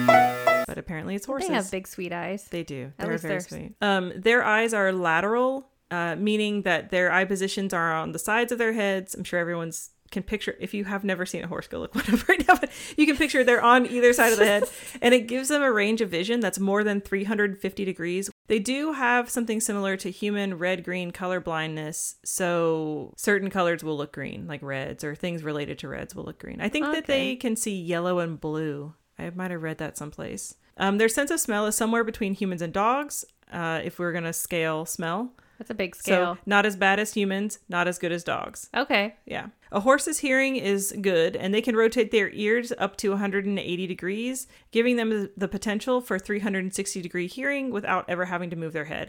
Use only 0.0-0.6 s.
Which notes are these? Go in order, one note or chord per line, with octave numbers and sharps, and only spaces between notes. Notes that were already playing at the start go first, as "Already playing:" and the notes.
Already playing: B2
E5
F#5
E5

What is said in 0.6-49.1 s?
but apparently it's horses. They have big sweet eyes. They do. At They're very sweet. Um, their eyes are lateral, uh, meaning that their eye positions are on the sides of their heads. I'm sure everyone's can picture if you have never seen a horse go look one up right now but you can picture they're on either side of the head and it gives them a range of vision that's more than 350 degrees they do have something similar to human red green color blindness so certain colors will look green like reds or things related to reds will look green i think that they can see yellow and blue i might have read that someplace um, their sense of smell is somewhere between humans and dogs uh, if we're going to scale smell That's a big scale. so not as bad as humans not as good as dogs okay. yeah. A horse's hearing is good, and they can rotate their ears up to 180 degrees, giving them the potential for 360 degree hearing without ever having to move their head.